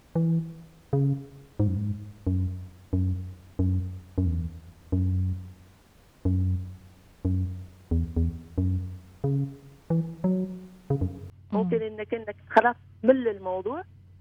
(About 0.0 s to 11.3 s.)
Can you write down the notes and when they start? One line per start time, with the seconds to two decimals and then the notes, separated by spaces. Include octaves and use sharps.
0.15 E3
0.93 C#3
1.60 G#2
1.68 F#2
1.76 G#2
2.27 F#2
2.93 F#2
3.59 F#2
4.18 F#2
4.26 E2
4.92 F#2
6.25 F#2
7.25 F#2
7.91 E2
8.17 E2
8.58 F#2
9.24 C#3
9.90 E3
10.24 F#3
10.90 C#3
11.01 F#2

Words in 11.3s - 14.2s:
ممكن إنك إنك خلاص تمل الموضوع